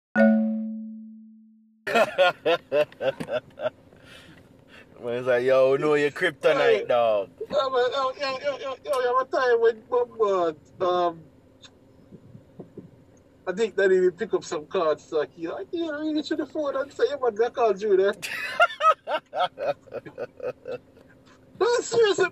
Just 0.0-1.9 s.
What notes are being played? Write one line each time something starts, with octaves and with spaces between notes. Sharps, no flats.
A3 C#5 E5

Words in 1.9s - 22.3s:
know? Man, it's like, yo, know your kryptonite, dog. yo, man, yo, yo, yo, yo, yo, yo, time when um, I think that he pick up some cards, like, he like, yeah, really to the phone and say, yeah, man, I called you there. No, seriously,